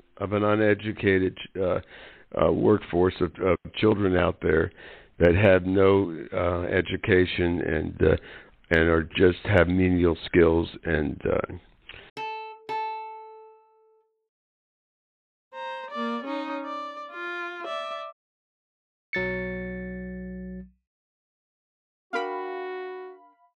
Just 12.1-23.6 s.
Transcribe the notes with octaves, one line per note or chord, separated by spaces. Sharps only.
A4
A4
C5 A#5
A#3 D5
C#4 D#4
D5
F4
D5 E5
B1 F#3 A6 C#7
D4 F#4 A#4 F5 G5 B5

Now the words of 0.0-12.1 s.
of an uneducated uh, uh, workforce of, of children out there that have no uh, education and uh, and are just have menial skills and uh,